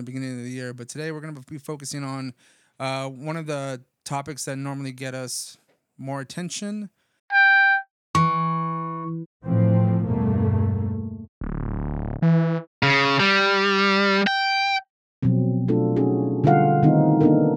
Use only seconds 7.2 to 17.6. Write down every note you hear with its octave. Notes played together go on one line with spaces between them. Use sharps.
G5
E3 C#6
A2 E3 F3 A3 C4
E2 G2 B2 A3 A#3
D1
E3
C#3
G3
G5
B2 F3 F#3 C4
A3 D4 F4 A4
C#4 D#4 F#4 G#4
D3 G3 F4 A4 F5 F#5
D#3 A3 B3 C4 D#4 E4
A#3 B3 D4 D#4 A4 A#4